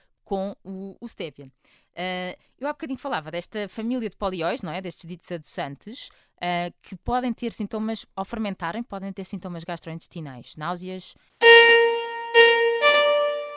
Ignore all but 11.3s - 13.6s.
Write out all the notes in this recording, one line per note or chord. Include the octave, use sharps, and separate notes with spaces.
A#4
A#4
D5